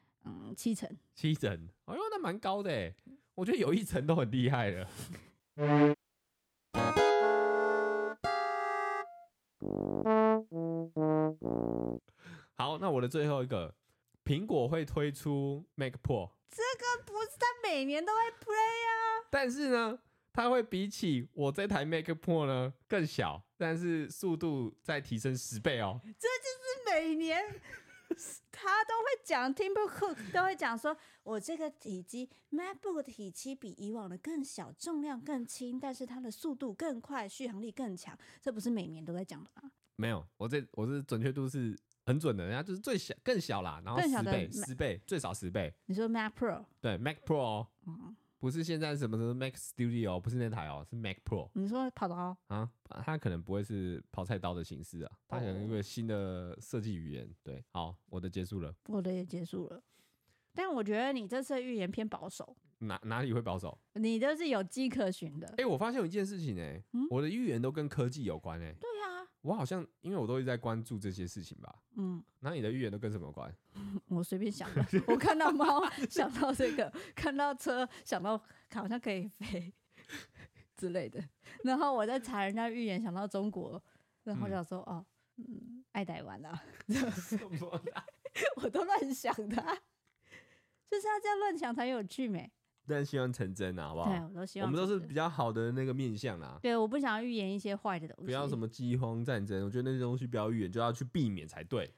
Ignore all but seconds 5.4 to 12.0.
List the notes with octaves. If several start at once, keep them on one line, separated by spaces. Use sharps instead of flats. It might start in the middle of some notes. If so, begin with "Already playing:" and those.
D3
G2 A#2 C#4 D#4 D#6
G#4 B4 F5
A3 D4
G4 G#4 F5
G1
A3
E3
D#3
A#1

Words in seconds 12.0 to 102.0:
好，那我的最后一个，苹果会推出 Mac Pro，这个不是它每年都会 play 啊。但是呢，它会比起我这台 Mac Pro 呢更小，但是速度再提升十倍哦。这就是每年 他都会讲，Tim Cook 都会讲说，我这个体积 MacBook 的体积比以往的更小，重量更轻，但是它的速度更快，续航力更强。这不是每年都在讲的吗？没有，我这我是准确度是很准的，人家就是最小更小啦，然后十倍十倍最少十倍。你说 Mac Pro？对，Mac Pro。嗯。不是现在什么什么 Mac Studio，不是那台哦，是 Mac Pro。你说跑刀啊？它可能不会是跑菜刀的形式啊，它可能一个新的设计语言。对，好，我的结束了，我的也结束了。但我觉得你这次的预言偏保守。哪哪里会保守？你都是有迹可循的。哎、欸，我发现有一件事情哎、欸，嗯、我的预言都跟科技有关哎、欸。对啊。我好像因为我都一直在关注这些事情吧。嗯。那你的预言都跟什么有关？我随便想的。我看到猫， 想到这个；看到车，想到好像可以飞之类的。然后我在查人家预言，想到中国，然后想说、嗯、哦，嗯，爱台湾啊。什么啦？我都乱想的、啊。就是要这样乱想才有趣没？但希望成真啊，好不好？对，我都希望。我们都是比较好的那个面相啦。对，我不想要预言一些坏的东西。不要什么饥荒、战争，我觉得那些东西不要预言，就要去避免才对。